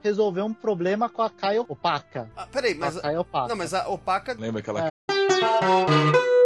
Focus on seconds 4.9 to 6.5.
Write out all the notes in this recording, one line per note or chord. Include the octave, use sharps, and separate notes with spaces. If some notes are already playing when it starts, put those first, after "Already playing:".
G4
F#4
A3
F#3
D3
B4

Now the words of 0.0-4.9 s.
resolver um problema com a Kai Opaca. Ah, peraí, mas. A Kai Opaca. Não, mas a Opaca. Lembra aquela É.